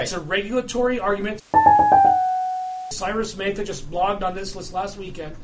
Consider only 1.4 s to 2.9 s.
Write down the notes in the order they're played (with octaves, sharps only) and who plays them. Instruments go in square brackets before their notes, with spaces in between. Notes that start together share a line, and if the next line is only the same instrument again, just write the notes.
[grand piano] A5
G#5
G#5
G5
F#5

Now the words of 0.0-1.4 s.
It's a regulatory argument.